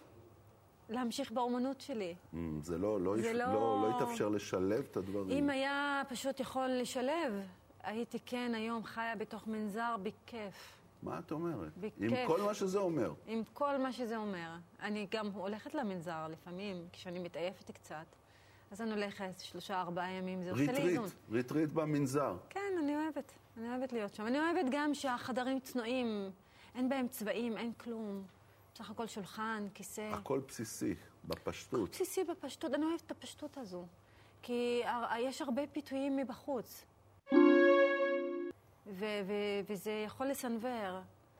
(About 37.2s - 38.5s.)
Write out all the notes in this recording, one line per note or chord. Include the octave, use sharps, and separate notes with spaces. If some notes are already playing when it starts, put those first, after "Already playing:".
C4 D4 F4 C#5